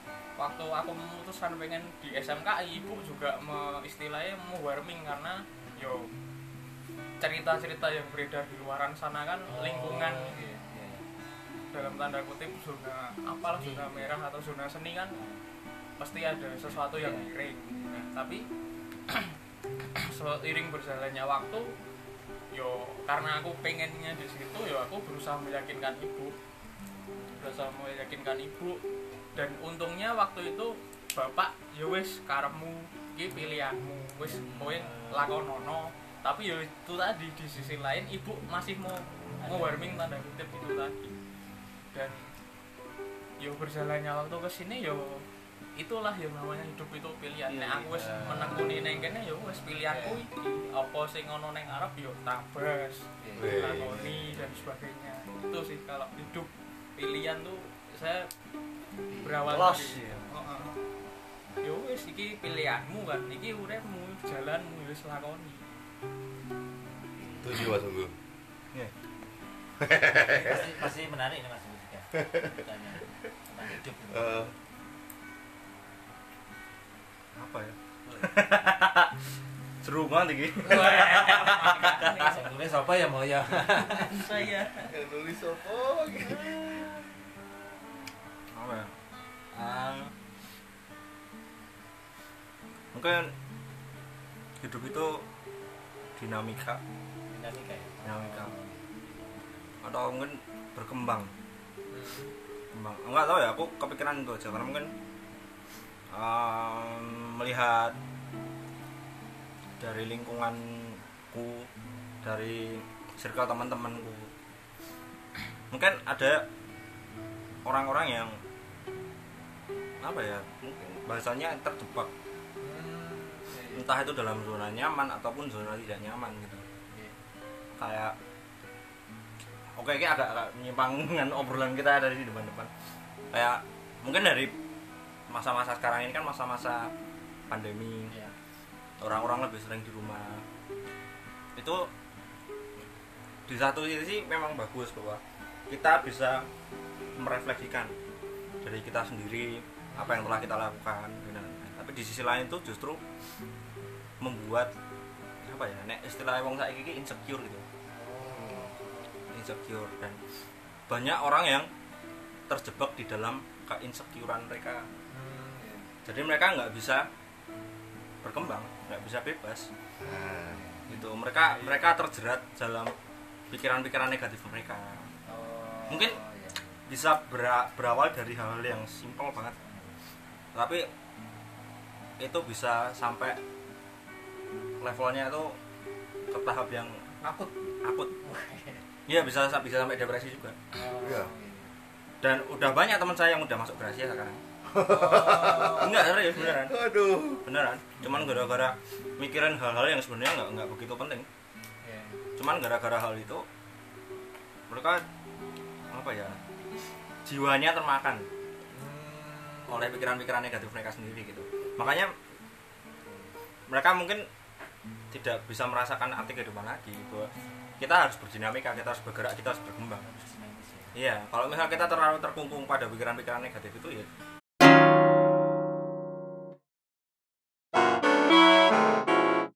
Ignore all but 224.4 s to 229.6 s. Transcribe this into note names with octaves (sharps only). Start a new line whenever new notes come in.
D#3 F#3 C#4 F4
F#2 A#2 E3 F4 F#4 E5
F#3 A3 B3 C#4 D4
F#3 E4
C3 D#3 F#3 G#3 A3
B2 F3 G#3 C#4 E4 F#4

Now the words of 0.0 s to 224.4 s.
waktu aku memutuskan pengen di SMKI ibu juga me, istilahnya mau warming karena yo cerita-cerita yang beredar di luaran sana kan lingkungan Iya, iya. Dalam tanda kutip zona apalah zona merah atau zona seni kan pasti ada sesuatu yang miring. Nah, tapi seiring berjalannya waktu yo karena aku pengennya di situ yo aku berusaha meyakinkan ibu. Berusaha meyakinkan ibu. Dan untungnya waktu itu bapak yo wis karepmu iki pilihanmu wis kowe lakonono. Tapi yo itu tadi di sisi lain ibu masih mau mau warming tanda kutip itu tadi dan yo berjalannya waktu ke sini yo itulah yang namanya hidup itu pilihan Iya, nek aku wis iya. menekuni neng kene yo wis pilihanku iki apa sing ono neng Arab yo tabas Weh. lakoni dan sebagainya itu sih kalau hidup pilihan tuh saya berawal Los, dari ya. Heeh. yo wis iki pilihanmu kan iki uripmu jalanmu wis lakoni Tujuh mas Unggul. pasti pasti menarik ini mas Budika Tanya tentang hidup ini. Eh, apa ya? Seru banget iki Sing tulis apa ya mau ya? Saya. Nulis apa? Gitu. apa ya? Ah, mungkin hidup itu dinamika. Dinamika ya? Dinamika. Atau mungkin berkembang. kembang enggak tahu ya aku kepikiran itu aja. Karena mungkin um, melihat dari lingkunganku dari circle teman-temanku. Mungkin ada orang-orang yang apa ya mungkin bahasanya terjebak. Entah itu dalam zona nyaman ataupun zona tidak nyaman gitu. Kayak oke ini agak, agak menyimpang dengan obrolan kita dari di depan-depan kayak mungkin dari masa-masa sekarang ini kan masa-masa pandemi Iya. orang-orang lebih sering di rumah itu di satu sisi memang bagus bahwa kita bisa merefleksikan dari kita sendiri apa yang telah kita lakukan dan lain-lain. tapi di sisi lain itu justru membuat apa ya nek istilah wong saiki iki insecure gitu insecure. Dan banyak orang yang terjebak di dalam keinsecurean mereka. Jadi mereka nggak bisa berkembang nggak bisa bebas. Nah, gitu. Mereka mereka terjerat dalam pikiran-pikiran negatif mereka. Oh, Mungkin- iya. bisa bera- berawal dari hal-hal yang simpel banget. Tapi itu bisa sampai levelnya itu ke tahap yang akut. Akut Iya bisa bisa sampai depresi juga. Oh, Iya. dan udah banyak teman saya yang udah masuk rahasia sekarang. Oh, enggak serius beneran. Aduh. beneran. Cuman gara-gara mikirin hal-hal yang sebenarnya nggak nggak begitu penting. Iya. cuman gara-gara hal itu mereka apa ya jiwanya termakan. Hmm, oleh pikiran-pikiran negatif mereka sendiri gitu. Makanya mereka mungkin tidak bisa merasakan arti kehidupan lagi bahwa kita harus berdinamika kita harus bergerak kita harus berkembang. Ya. iya kalau misal kita terlalu terkungkung pada pikiran-pikiran negatif itu ya